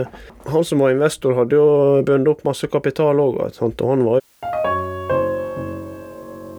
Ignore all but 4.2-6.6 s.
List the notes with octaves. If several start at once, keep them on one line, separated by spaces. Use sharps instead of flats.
F5
D#5
F#2 C#5
F#1 C5
F#1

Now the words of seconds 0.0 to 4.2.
uh, han som var investor, hadde jo bundet opp masse kapital òg, og han var